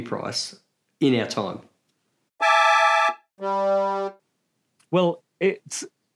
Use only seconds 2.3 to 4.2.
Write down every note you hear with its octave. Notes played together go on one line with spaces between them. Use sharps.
E5 G#5 A5 D6
G3